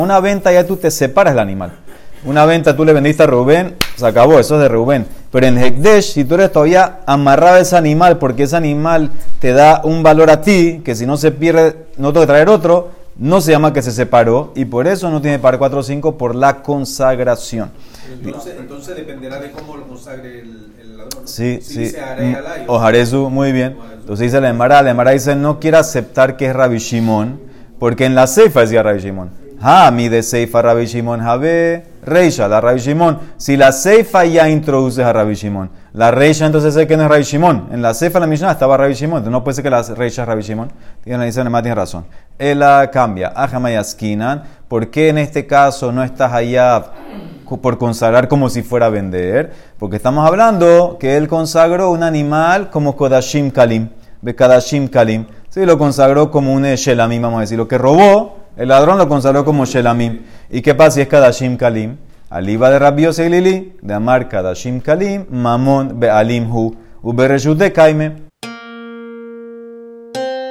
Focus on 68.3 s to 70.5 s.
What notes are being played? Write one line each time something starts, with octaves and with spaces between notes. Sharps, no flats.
A#3
C4